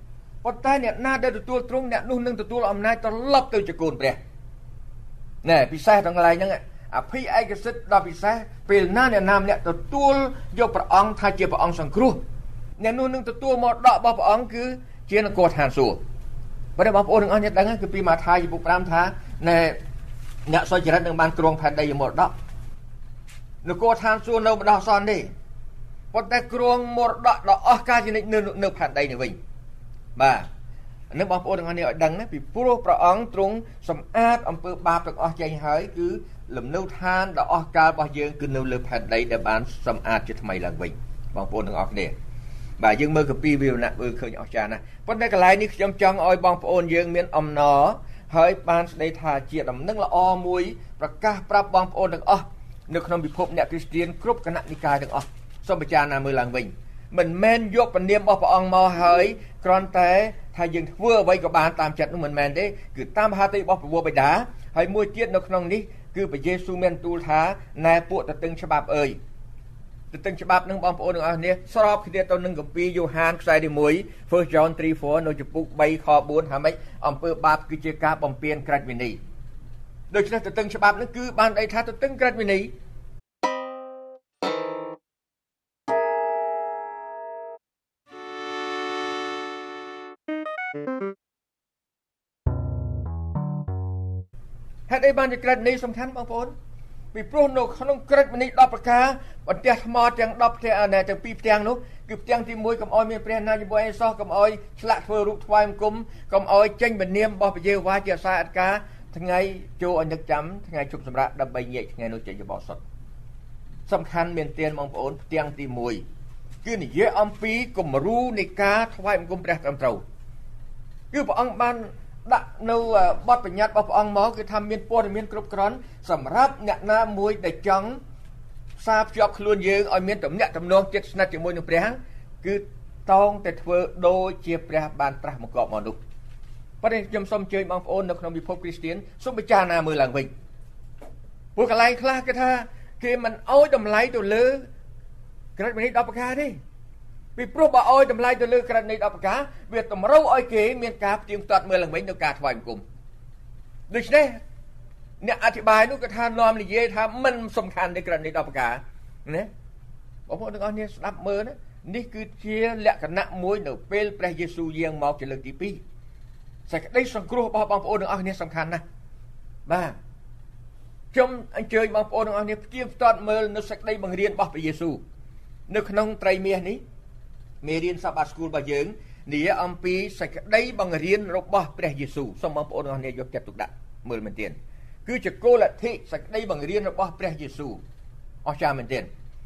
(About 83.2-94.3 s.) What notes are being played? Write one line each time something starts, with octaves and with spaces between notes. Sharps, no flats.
C4 D#5 B5
D#3 E3 G#3 A4 C5
G#4 A#4 E5
D4 F#4 A4
D#4
D#5
F#5
D3
C4
G3
C#2 F#2 B2
E2
D3 F#3
F#2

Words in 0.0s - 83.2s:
ប៉ុន្តែអ្នកណាដែលទទួលទ្រង់អ្នកនោះនឹងទទួលអំណាចត្រឡប់ទៅជាកូនព្រះណែពិសេសទាំងកន្លែងហ្នឹងអភិឯកសិទ្ធដ៏ពិសេសពេលណាអ្នកណាម្នាក់ទទួលយកព្រះអង្គថាជាព្រះអង្គសង្គ្រោះអ្នកនោះនឹងទទួលមកដករបស់ព្រះអង្គគឺជានគរឋានសួគ៌ បើបងប្អូនទាំងអស់គ្នាដឹងគឺពីម៉ាថាយពុក5ថា ណែអ្នកសុចរិតនឹងបានគ្រងផែនដីមរតកនគរឋានសួគ៌នៅម្ដោះសនទេប៉ុន្តែគ្រងមរតកដ៏អស្ចារ្យជានិច្ចនៅនៅផែនដីនេះវិញបាទនឹងបងប្អូនទាំងអស់នេះឲ្យដឹងណាពីព្រោះព្រះអង្គទ្រង់សម្អាតអំពើបាបទាំងអស់ចេញហើយគឺលំនៅឋានដ៏អស្ចារ្យរបស់យើងគឺនៅលើផែនដីដែលបានសម្អាតជាថ្មីឡើងវិញបងប្អូនទាំងអស់គ្នាបាទយើងមើលកាពីវិវរណៈមើលឃើញអស្ចារ្យណាស់ប៉ុន្តែកន្លែងនេះខ្ញុំចង់ឲ្យបងប្អូនយើងមានអំណរហើយបានស្ដីថាជាដំណឹងល្អមួយប្រកាសប្រាប់បងប្អូនទាំងអស់នៅក្នុងពិភពអ្នកគ្រីស្ទានគ្រប់គណៈនិកាយទាំងអស់សូមពិចារណាមើលឡើងវិញមិនមែនយកពនាមរបស់ព្រះអង្គមកហើយគ្រាន់តែថាយើងធ្វើអ្វីក៏បានតាមចិត្តនោះមិនមែនទេគឺតាមហាទីរបស់ព្រះវរបិតាហើយមួយទៀតនៅក្នុងនេះគឺព្រះយេស៊ូវមានទូលថាណែពួកតឹងច្បាប់អើយទទឹងច្បាប់នឹងបងប្អូនទាំងអស់គ្នាស្របគ្នាទៅនឹងកម្ពីយ៉ូហានខ្សែទី 1 First John 3:4នៅចំពុក3ខ4ថាម៉េច អំពើបាបគឺជាការបំពានក្រិតវិន័យដូច្នេះទទឹងច្បាប់នឹងគឺបានអីថាទទឹងក្រិតវិន័យ